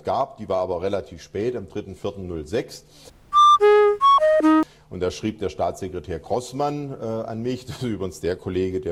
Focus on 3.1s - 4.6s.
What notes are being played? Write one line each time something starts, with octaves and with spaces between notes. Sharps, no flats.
D6
G#4
C#6
D#5
D#4